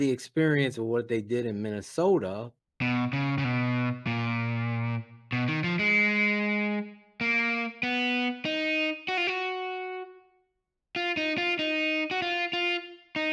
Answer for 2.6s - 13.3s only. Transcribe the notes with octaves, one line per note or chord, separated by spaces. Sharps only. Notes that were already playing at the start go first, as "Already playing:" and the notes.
B2
C#3
C#3
B2
A#2
B2
D#3
F3
G#3
A#3
B3
D#4
F#4
F4
F#4
F4
D#4
F4
D#4
F#4
F4
F4
D#4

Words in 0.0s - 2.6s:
the experience of what they did in Minnesota,